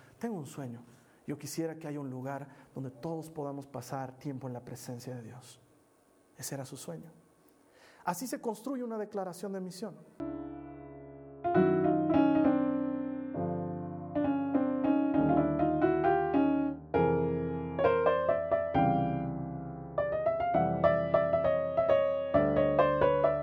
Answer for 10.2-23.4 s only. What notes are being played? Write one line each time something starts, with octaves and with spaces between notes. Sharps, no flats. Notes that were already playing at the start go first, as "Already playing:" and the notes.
Already playing: C#2 C#3 D4 E4
F4
F#2 D#3 F#3 E4 F#4
D#4 F4
E4
C#4 D#4
D#4
C4 D4
G2 D3 F3
D4
C#4
C4 D4
C#4 D#4
D#2 D3 G3 C#4 D#4
F4
D4 E4
D#4 F4
E4 F#4
F4 G4
C#4 D#4
F2 C3 E3 G#4 A#4
C#5
A#4 C5
C5 D5
D5 E5
D5 E5
C#2 C3 E3 G3 F5 G5
D5
D#5
E5
F5
F2 C3 E3 G3 E5 F#5
D5 E5
D5 E5
E5
C#5 D#5
E5
C#5 D#5
D2 D3 G3 D5 E5
C#5 D#5
C5 D5
B4 C#5
D5 E5